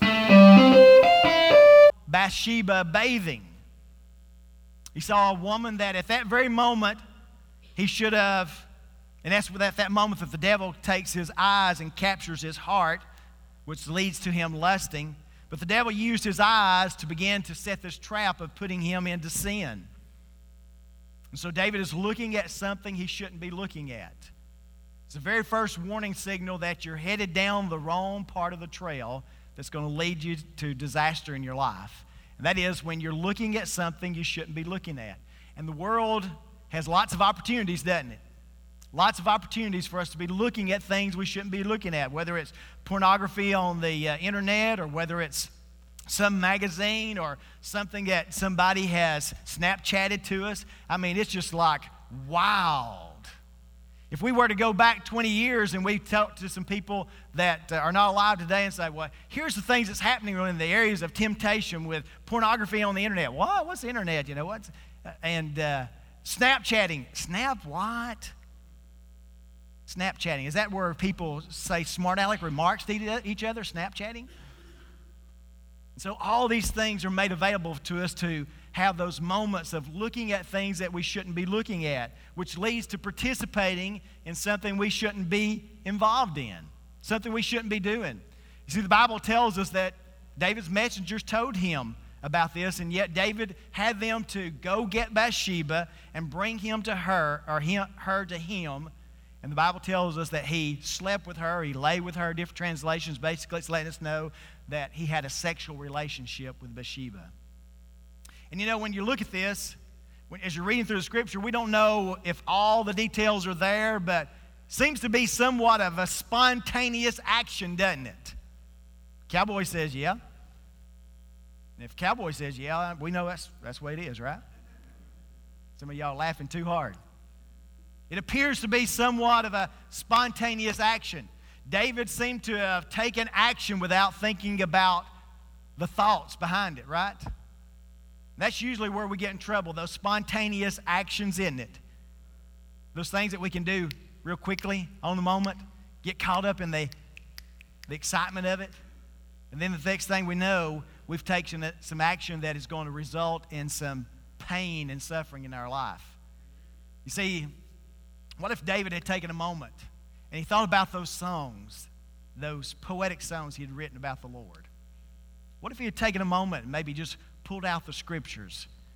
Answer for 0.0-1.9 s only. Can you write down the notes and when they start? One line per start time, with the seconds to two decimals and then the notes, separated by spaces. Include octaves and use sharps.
0.02 A3
0.30 G3
0.57 C4
0.73 C5
1.04 F5
1.25 E4
1.51 D5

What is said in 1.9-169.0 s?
Bathsheba bathing. He saw a woman that at that very moment he should have, and that's at that moment that the devil takes his eyes and captures his heart, which leads to him lusting. But the devil used his eyes to begin to set this trap of putting him into sin. And so David is looking at something he shouldn't be looking at. It's the very first warning signal that you're headed down the wrong part of the trail that's going to lead you to disaster in your life. And that is when you're looking at something you shouldn't be looking at. And the world has lots of opportunities, doesn't it? Lots of opportunities for us to be looking at things we shouldn't be looking at, whether it's pornography on the uh, internet or whether it's some magazine or something that somebody has Snapchatted to us. I mean, it's just like, wow. If we were to go back 20 years and we talk to some people that uh, are not alive today and say, well, here's the things that's happening in the areas of temptation with pornography on the internet. What? What's the internet? You know, what's, uh, and uh, Snapchatting. Snap what? Snapchatting. Is that where people say smart aleck remarks to each other? Snapchatting? So all these things are made available to us to have those moments of looking at things that we shouldn't be looking at, which leads to participating in something we shouldn't be involved in, something we shouldn't be doing. You see, the Bible tells us that David's messengers told him about this, and yet David had them to go get Bathsheba and bring him to her, or him, her to him. And the Bible tells us that he slept with her, he lay with her. Different translations basically it's letting us know that he had a sexual relationship with Bathsheba. And you know, when you look at this, when, as you're reading through the scripture, we don't know if all the details are there, but seems to be somewhat of a spontaneous action, doesn't it? Cowboy says, yeah. And if Cowboy says, yeah, we know that's, that's the way it is, right? Some of y'all laughing too hard. It appears to be somewhat of a spontaneous action. David seemed to have taken action without thinking about the thoughts behind it, right? That's usually where we get in trouble, those spontaneous actions, in it? Those things that we can do real quickly on the moment, get caught up in the, the excitement of it. And then the next thing we know, we've taken some action that is going to result in some pain and suffering in our life. You see, what if David had taken a moment and he thought about those songs, those poetic songs he had written about the Lord? What if he had taken a moment and maybe just pulled out the scriptures